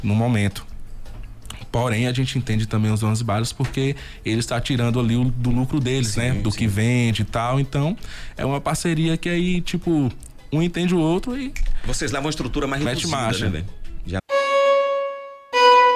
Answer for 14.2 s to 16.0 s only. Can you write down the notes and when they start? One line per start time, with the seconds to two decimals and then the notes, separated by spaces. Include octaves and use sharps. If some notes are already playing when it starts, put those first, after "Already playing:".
14.30 C#5
15.54 B4